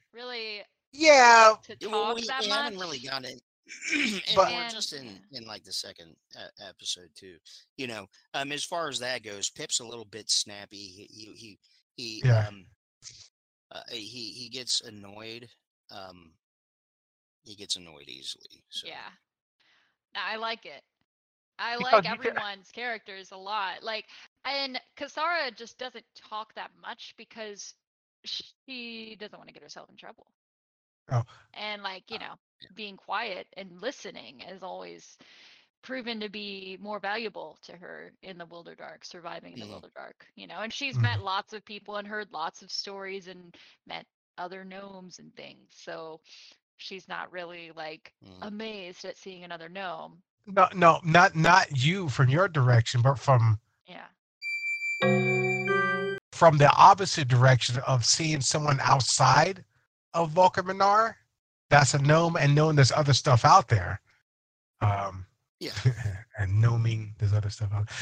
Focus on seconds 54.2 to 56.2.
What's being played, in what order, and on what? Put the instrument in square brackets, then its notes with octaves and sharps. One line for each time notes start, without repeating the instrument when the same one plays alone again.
[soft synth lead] D7
[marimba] C3 G3 C5 [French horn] F#4
[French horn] F#3 [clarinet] G4 [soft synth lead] G6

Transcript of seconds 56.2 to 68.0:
from the opposite direction of seeing someone outside of Volcaminar. That's a gnome, and knowing there's other stuff out there. Um, Yeah. and gnoming, there's other stuff out.